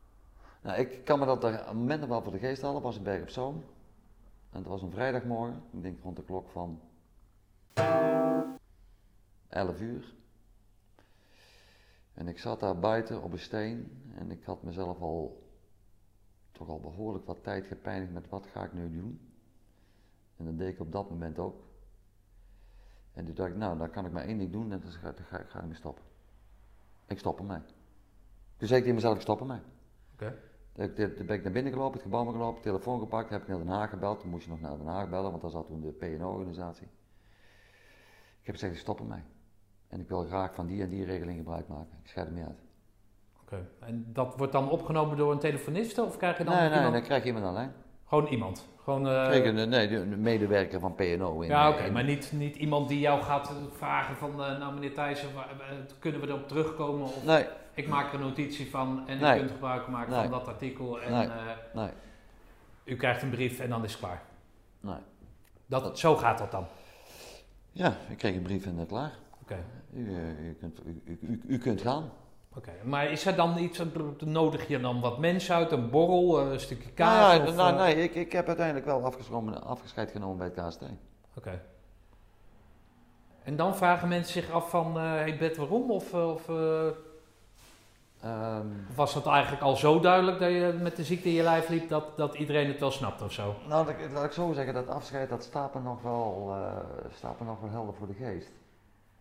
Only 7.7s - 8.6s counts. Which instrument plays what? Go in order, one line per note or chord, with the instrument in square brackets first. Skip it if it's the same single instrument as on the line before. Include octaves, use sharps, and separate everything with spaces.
[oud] C3 D#3 E3